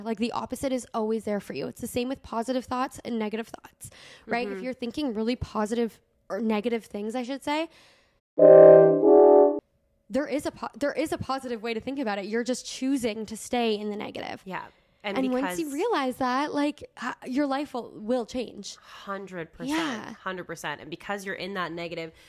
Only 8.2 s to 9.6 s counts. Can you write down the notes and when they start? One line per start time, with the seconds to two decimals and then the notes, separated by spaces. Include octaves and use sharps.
8.38 E3 D4 G4 C5 D5 D#5
9.03 D4 E4 F#4 G#4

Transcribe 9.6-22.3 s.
there is a po- there is a positive way to think about it. You're just choosing to stay in the negative. Yeah. And, And, once you realize that, like uh, your life will, will change. 100%. Yeah. percent, hundred percent. And because you're in that negative,